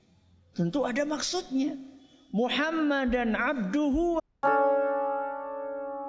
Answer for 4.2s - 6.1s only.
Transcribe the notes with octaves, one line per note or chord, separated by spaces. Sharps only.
C#4 D4 A4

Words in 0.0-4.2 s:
Tentu ada maksudnya. Muhammad dan abduhu